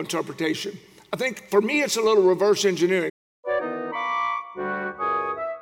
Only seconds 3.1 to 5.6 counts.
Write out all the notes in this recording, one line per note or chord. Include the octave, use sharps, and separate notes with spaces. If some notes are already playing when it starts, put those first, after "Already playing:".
F#4 B4 C#5 D5
D#3 E3 B3 D#4
F5 A#5 B5 C#6 D6
D2 G3 F#4
C#2 F#2 G#5 C#6 D#6
E5